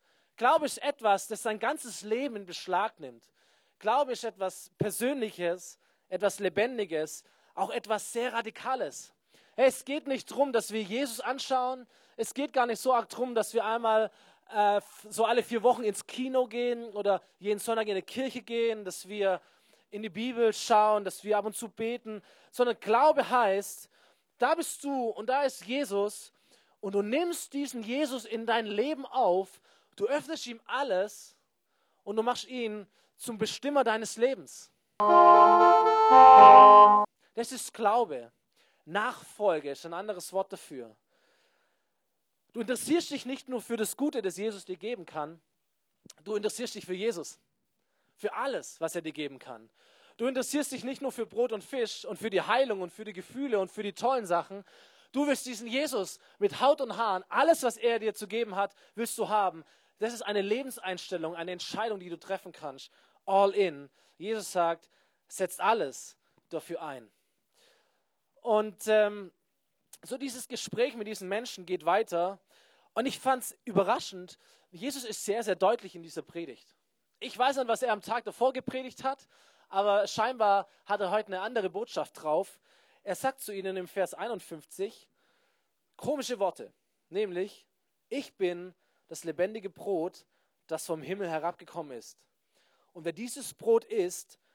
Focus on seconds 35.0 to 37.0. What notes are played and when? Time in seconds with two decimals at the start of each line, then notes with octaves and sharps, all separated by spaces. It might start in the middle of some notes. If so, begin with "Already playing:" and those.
Already playing: G#3
35.08 F4
35.33 A4
35.59 A4
35.85 A4
36.11 C4
36.37 G#3